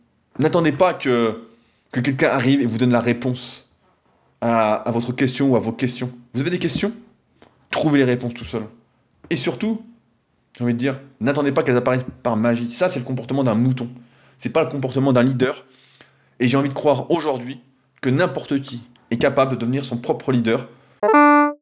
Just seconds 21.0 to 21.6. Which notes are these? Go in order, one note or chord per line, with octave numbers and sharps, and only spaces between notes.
G#3
A4
D4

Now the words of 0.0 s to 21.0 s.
n'attendez pas que, que quelqu'un arrive et vous donne la réponse à, à votre question ou à vos questions. Vous avez des questions? Trouvez les réponses tout seul. Et surtout, j'ai envie de dire, n'attendez pas qu'elles apparaissent par magie. Ça, c'est le comportement d'un mouton. C'est pas le comportement d'un leader. Et j'ai envie de croire aujourd'hui n'importe qui est capable de devenir son propre leader,